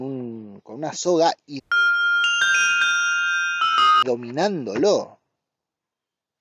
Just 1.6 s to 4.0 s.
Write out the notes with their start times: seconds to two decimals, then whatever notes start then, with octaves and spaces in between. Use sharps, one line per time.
1.72 F6
2.24 F7
2.41 G6
2.54 D#7
2.81 G6
3.61 E6
3.78 D#6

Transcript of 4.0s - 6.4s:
dominándolo.